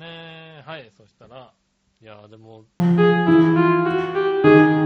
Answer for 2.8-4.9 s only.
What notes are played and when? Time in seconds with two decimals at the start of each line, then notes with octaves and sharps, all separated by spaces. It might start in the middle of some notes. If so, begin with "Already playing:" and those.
Already playing: F3
2.98 G#4
3.27 E3 E4
3.57 F4
3.86 F#4
4.15 G4
4.44 D#3 G#4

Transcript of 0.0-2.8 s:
ねえ、はい、そしたら、いやーでも、